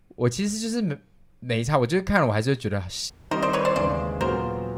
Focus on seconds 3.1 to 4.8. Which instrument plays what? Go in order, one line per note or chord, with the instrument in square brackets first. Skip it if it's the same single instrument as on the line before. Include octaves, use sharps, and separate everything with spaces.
[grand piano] D#3 G3 C4 D#4 [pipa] A#4 C5
[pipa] C5 D5
B4 C#5
C5 D5
[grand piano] D#2 C#3 E3 G#3 [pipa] C5 D5
[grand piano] A#2 F#3 B3 [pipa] A#4 C5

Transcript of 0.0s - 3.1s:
我其实就是没没差，我就是看了我还是会觉得